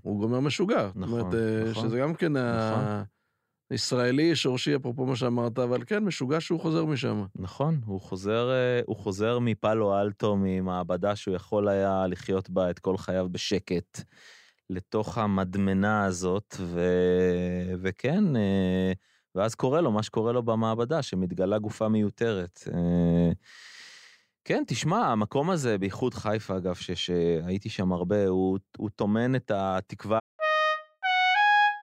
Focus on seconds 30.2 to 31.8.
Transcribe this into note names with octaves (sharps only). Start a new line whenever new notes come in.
D#5
F#5
G#5